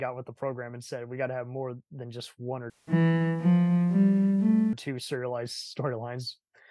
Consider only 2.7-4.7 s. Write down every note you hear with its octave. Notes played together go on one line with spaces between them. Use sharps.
E3
F3
G3
A3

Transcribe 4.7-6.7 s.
two serialized storylines.